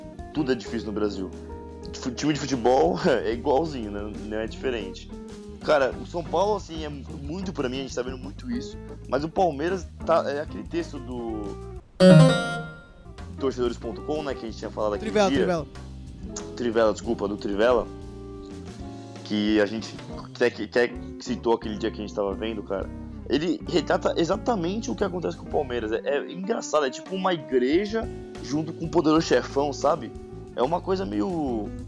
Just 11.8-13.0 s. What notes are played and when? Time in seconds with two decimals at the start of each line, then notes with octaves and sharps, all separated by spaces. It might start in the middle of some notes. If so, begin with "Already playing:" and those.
12.00 F#3
12.10 D#3
12.19 C4
12.29 A#3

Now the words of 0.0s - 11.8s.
tudo é difícil no Brasil. Fu- Time de futebol é igualzinho, né? Não é diferente. Cara, o São Paulo, assim, é muito pra mim, a gente tá vendo muito isso. Mas o Palmeiras, tá, é aquele texto do